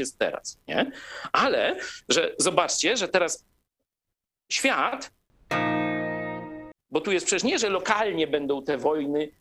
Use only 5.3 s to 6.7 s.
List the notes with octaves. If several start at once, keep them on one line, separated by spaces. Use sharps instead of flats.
A#2 F3 D#4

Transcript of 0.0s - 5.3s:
jest teraz, nie? ale że zobaczcie, że teraz świat,